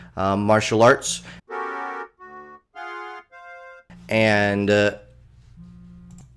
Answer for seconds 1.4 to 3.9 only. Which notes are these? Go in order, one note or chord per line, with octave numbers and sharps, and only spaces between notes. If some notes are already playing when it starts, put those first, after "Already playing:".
B3 C#4 F#4 G4 A4 A#4
D2 F#4
F4 G#4 F5 F#5 C6 F6
C5 F5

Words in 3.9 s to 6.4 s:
and uh,